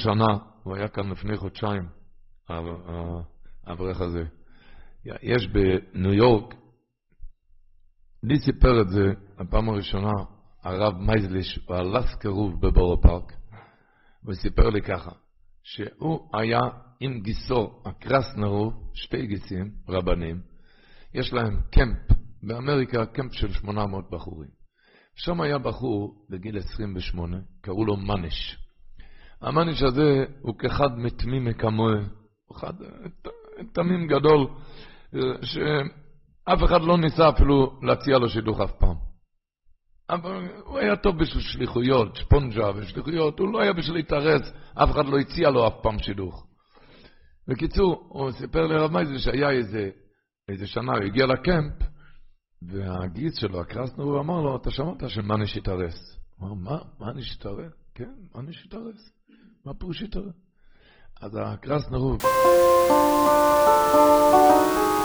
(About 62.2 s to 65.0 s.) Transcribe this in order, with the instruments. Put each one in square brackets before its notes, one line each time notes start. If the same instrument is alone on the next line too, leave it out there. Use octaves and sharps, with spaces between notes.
[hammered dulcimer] C5
F4
D4
D4
D5
A4
D4
F#4
D#4
G#4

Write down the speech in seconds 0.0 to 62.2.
שנה, הוא היה כאן לפני חודשיים, האברך הזה. יש בניו יורק, לי סיפר את זה הפעם הראשונה, הרב מייזליש, הוא הלך קירוב בבורו פארק, וסיפר לי ככה, שהוא היה עם גיסו, הקרסנרו, שתי גיסים, רבנים, יש להם קמפ, באמריקה קמפ של 800 בחורים. שם היה בחור בגיל 28, קראו לו מניש. המניש הזה הוא כאחד מתמימי כמוה, הוא אחד תמים גדול, שאף אחד לא ניסה אפילו להציע לו שידוך אף פעם. אבל הוא היה טוב בשביל שליחויות, שפונג'ה ושליחויות, הוא לא היה בשביל להתארץ, אף אחד לא הציע לו אף פעם שידוך. בקיצור, הוא סיפר לרב מייזל שהיה איזה, איזה שנה, הוא הגיע לקמפ, והגיס שלו, הקרסנר, הוא אמר לו, אתה שמעת שמאניש התארס? הוא אמר, מה? מאניש התארס? כן, מאניש התארס. מה פירוש התארס? אז הקרסנר